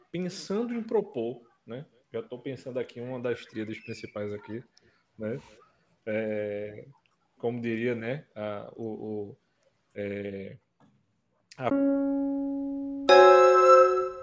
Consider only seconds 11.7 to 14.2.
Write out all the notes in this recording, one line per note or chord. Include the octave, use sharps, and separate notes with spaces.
C#4
F#4 C5 C#5 G#5 E6 G#6